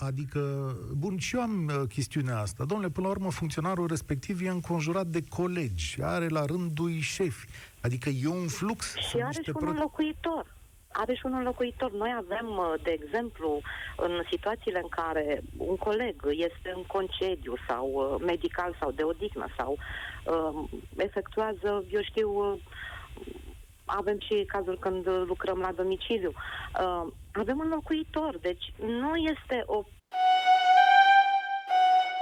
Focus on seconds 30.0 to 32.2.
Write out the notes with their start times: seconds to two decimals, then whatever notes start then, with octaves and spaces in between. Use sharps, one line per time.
30.16 F#5
30.77 G5
31.70 F#5